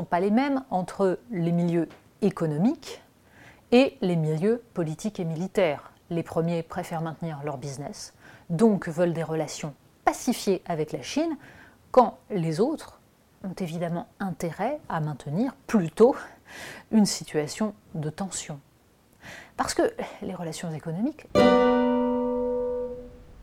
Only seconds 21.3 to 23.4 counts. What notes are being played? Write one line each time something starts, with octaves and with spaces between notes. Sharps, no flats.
B3 A#4 B4 D5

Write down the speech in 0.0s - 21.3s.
pas les mêmes entre les milieux économiques et les milieux politiques et militaires. Les premiers préfèrent maintenir leur business, donc veulent des relations pacifiées avec la Chine, quand les autres évidemment intérêt à maintenir plutôt une situation de tension. Parce que les relations économiques